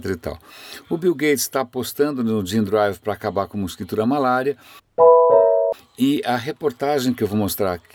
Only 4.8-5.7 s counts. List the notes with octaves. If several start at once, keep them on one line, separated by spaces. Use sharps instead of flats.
B4 E5 G#5 B5
A#4 C#5 E5 A#5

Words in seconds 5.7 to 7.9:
e a reportagem que eu vou mostrar,